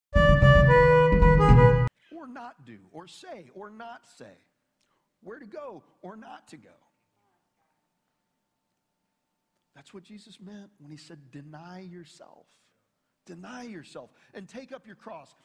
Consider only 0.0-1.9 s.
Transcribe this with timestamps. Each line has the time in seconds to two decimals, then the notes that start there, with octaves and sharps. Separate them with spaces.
0.15 D#3 D5
0.29 D3
0.42 C3 D5
0.55 D#3
0.69 B4
1.12 F3
1.22 D#3 B4
1.39 G#4
1.49 B2
1.58 B4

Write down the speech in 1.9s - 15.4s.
or not do, or say, or not say, where to go, or not to go. That's what Jesus meant when He said, deny yourself. Deny yourself and take up your cross.